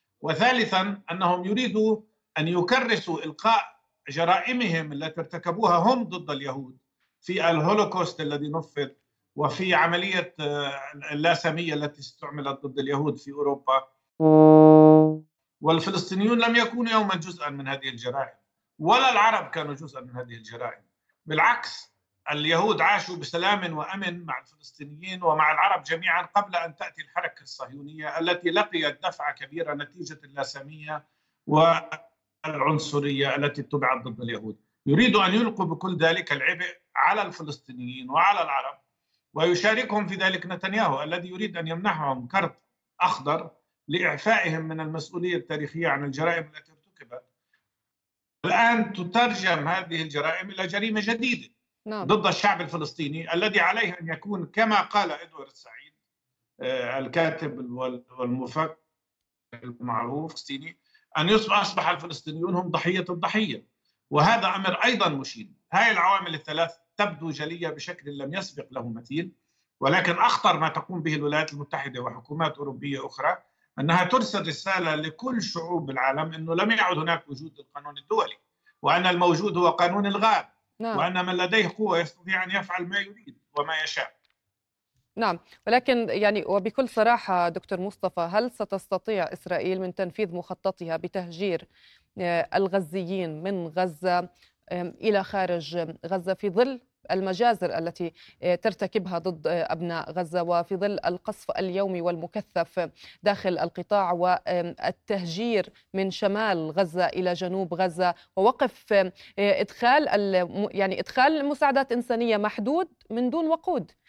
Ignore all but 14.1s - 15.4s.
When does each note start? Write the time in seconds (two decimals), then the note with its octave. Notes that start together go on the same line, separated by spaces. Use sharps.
14.21 D#3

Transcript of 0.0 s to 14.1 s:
وثالثا أنهم يريدوا أن يكرسوا إلقاء جرائمهم التي ارتكبوها هم ضد اليهود في الهولوكوست الذي نفذ وفي عملية آه، اللاسامية التي استعملت ضد اليهود في أوروبا.